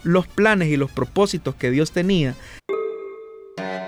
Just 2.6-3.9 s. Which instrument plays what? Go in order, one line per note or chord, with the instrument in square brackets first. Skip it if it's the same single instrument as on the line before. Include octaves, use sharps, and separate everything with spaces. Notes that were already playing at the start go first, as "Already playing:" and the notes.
[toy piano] G4 A4
[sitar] F#2